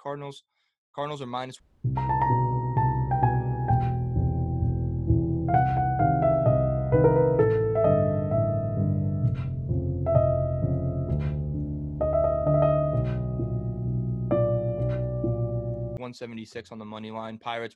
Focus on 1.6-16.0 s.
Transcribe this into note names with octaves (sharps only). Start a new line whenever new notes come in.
C2
A#5
A5
A#5
B2
C2 A5
G5
B2 G#5
E1 G5
E2 C3 E3
E1
E2 C3 E3
F5
C2 F#5
F#5
C3 D#3 F5
E5
C2 D#5
C3 D#3 B4
A#4
B4
A1 A4
E5
G2 D3 D#5
A1 E5
G2 D3
F1
F2 C#3
E5
F1 D#5
F2 C#3
D2
D3
D2 D#5
E5
D#5
D3 D#5
E5
D#5
B1
A#2
B1
A#2 D5
B1
A#2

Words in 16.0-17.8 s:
176 on the money line. Pirates